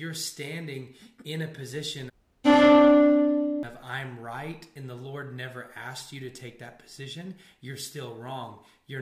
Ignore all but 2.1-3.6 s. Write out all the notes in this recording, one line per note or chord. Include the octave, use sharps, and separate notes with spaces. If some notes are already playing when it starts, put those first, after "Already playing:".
C4 D4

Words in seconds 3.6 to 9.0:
of I'm right and the Lord never asked you to take that position, you're still wrong. You're